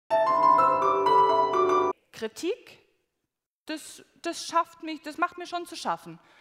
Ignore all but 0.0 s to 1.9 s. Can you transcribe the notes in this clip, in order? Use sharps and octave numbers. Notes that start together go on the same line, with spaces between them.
E5 A5
C6
B5
C6
C5 E6
G4 D6
A4 B5
B5
E5 B5
F#4 D6
D6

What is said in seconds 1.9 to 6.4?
Kritik, das, das schafft mich, das macht mir schon zu schaffen.